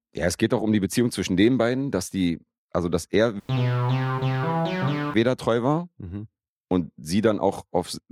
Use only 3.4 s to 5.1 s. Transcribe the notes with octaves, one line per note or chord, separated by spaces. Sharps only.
C3
B2
C3
C3
E3
F#3
C3
D3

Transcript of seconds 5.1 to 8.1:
weder treu war Mhm. und sie dann auch auf